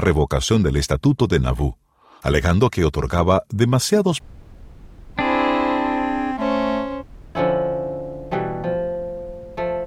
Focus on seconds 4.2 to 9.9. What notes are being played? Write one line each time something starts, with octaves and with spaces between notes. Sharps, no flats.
C4 D4 E4 G#4 C5
A3 C#4 C5
D3 F3 C#4 E4
B2 E3 G3 A3
F3
F3 A3